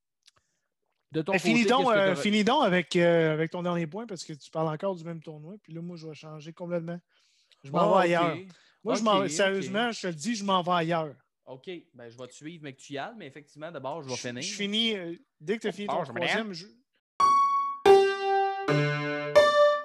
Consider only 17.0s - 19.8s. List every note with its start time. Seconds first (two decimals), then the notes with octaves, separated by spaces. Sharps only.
17.20 C#6
17.86 G4
18.68 D3
19.35 D5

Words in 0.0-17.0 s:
De ton finis, donc, euh, donc avec, euh, avec ton dernier point parce que tu parles encore du même tournoi. Puis là, moi, je vais changer complètement. Je m'en vais ailleurs. Moi, je sérieusement, je te le dis, je m'en vais ailleurs. OK. Ben, je vais te suivre, mais que tu y ailles. Mais effectivement, d'abord, je vais finir. Je, finis. Euh, dès que tu as fini ton troisième, je,